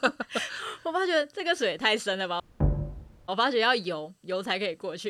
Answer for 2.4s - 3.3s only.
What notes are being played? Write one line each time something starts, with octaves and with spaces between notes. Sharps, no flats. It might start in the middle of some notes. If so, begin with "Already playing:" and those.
G1 D2